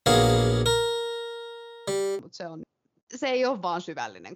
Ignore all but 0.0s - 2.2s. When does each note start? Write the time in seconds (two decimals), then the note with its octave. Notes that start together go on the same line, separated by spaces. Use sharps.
0.06 A#1 F#3 A#3 B3 G#4 F5
0.66 A#4
1.88 G3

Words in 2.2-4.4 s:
mutta se, on, se ei ole vaan syvällinen